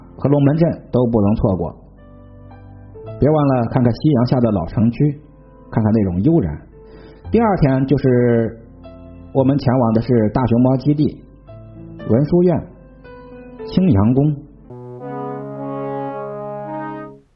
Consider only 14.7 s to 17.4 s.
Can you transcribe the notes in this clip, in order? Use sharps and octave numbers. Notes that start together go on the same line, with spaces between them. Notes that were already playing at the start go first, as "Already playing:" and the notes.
Already playing: B2
C#3 G#3 B3
C#4
C#3 G#3
D#4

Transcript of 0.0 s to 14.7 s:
和龙门阵都不能错过。别忘了看看夕阳下的老城区，看看那种悠然。第二天就是。我们前往的是大熊猫基地、文殊院、青羊宫、